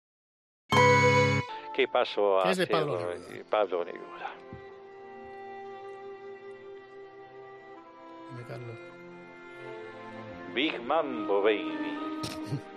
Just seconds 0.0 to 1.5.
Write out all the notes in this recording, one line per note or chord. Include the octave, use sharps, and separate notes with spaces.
G#2 C#3 B4 B5 C6 C#7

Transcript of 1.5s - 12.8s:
que pasó a Es de Pablo hacerlo, Neruda. eh, Pablo Neruda. Carlos. Big Mambo Baby.